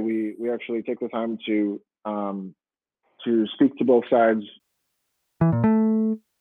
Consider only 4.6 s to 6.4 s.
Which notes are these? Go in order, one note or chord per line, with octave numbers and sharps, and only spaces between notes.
E3
A#2
A3